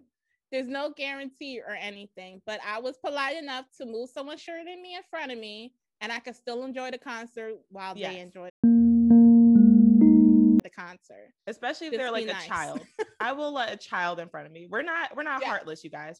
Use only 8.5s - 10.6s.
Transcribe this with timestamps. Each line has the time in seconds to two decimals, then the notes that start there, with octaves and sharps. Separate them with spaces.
8.64 A#3
9.10 A#3
9.55 G#3
10.01 D#4